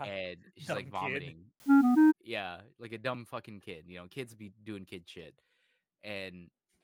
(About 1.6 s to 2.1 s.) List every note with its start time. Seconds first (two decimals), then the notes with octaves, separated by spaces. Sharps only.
1.69 C#4
1.82 B3
1.96 D#4